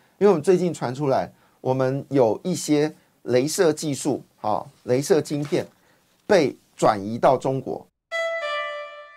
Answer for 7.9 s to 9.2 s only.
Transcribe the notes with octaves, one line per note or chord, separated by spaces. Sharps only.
E5
D5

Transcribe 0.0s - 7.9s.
因为我们最近传出来，我们有一些镭射技术，好，镭射晶片被转移到中国。